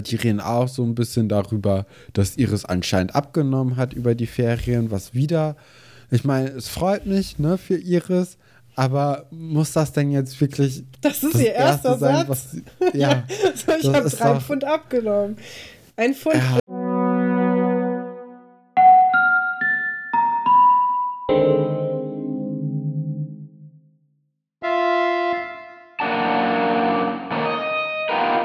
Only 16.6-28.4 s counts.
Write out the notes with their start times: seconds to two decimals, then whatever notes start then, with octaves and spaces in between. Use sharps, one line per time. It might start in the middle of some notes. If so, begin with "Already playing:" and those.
16.70 F#3 B3
18.77 F#5
19.14 F6
19.61 A6
20.13 A#5
20.46 B5
21.29 D3 D#3 G#3 C4
24.63 F4 E5 F5
26.00 F#2 C3 A#3 D4 F#4 A5
27.31 D#3 A3 A#3 C#4
27.46 D#5
28.09 B3 D#4 F4 G4 A#4 B4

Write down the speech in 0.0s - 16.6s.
die reden auch so ein bisschen darüber, dass Iris anscheinend abgenommen hat über die Ferien, was wieder. Ich meine, es freut mich ne, für Iris, aber muss das denn jetzt wirklich. Das ist das ihr erster sein, Satz. Was, ja, so, ich habe drei doch, Pfund abgenommen. Ein Pfund ja,